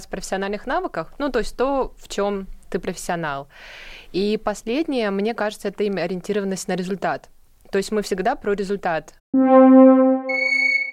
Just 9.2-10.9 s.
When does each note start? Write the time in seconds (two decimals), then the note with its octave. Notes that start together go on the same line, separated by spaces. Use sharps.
9.34 C4
10.29 C#7